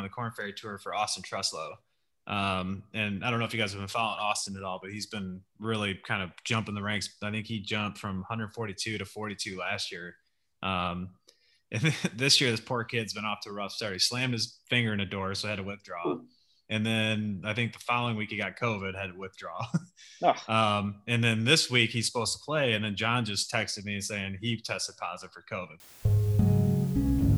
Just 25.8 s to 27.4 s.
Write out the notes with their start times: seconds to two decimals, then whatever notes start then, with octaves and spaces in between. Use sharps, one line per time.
26.05 G#2
26.39 C#3 F#3 G#3
26.95 B1 C#4
27.19 A1 D2 G#2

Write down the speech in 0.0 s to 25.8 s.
on the Corn Ferry Tour for Austin Truslow, Um, and I don't know if you guys have been following Austin at all, but he's been really kind of jumping the ranks. I think he jumped from 142 to 42 last year. Um, and this year, this poor kid's been off to a rough start. He slammed his finger in a door, so had to withdraw. And then I think the following week he got COVID, had to withdraw. oh. um, and then this week he's supposed to play, and then John just texted me saying he tested positive for COVID.